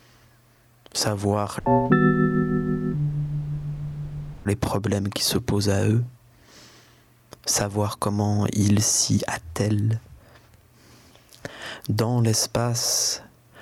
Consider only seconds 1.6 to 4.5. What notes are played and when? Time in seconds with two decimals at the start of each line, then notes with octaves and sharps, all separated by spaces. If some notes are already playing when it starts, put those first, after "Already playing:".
1.66 B2 B3 G4 C#5 F5 A5
1.90 D#3 G3 B3 F#4 E6 A6
2.93 D3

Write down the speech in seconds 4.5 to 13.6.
les problèmes qui se posent à eux, savoir comment ils s'y attellent. Dans l'espace